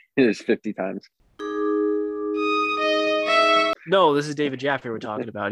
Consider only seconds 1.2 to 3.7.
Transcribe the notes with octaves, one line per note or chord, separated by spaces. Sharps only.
D#4 G#4 D6
D#6
D#5
E5 C#6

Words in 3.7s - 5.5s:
No, this is David Jaffe we're talking about.